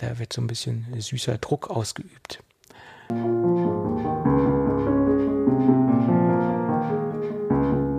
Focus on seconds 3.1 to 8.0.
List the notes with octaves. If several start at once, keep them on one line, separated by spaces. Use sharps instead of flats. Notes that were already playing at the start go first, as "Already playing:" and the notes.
Already playing: A#2 F4
F4
F3
G#2
D#2
D#3
C#2
C#2
G#2
C#4
G#3
G#3
C3
C3
A#2
F3
A#3
A#3
D#3
G#3
G#3
G#3
C#2
C#2